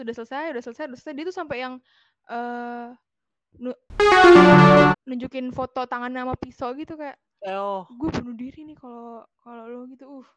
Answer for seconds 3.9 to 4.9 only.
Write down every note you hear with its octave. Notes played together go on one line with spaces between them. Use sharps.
G#4
F#4
F4
F#3 D4
D3
D4
F#3
D4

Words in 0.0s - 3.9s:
udah selesai udah selesai udah selesai. Dia tuh sampai yang nu-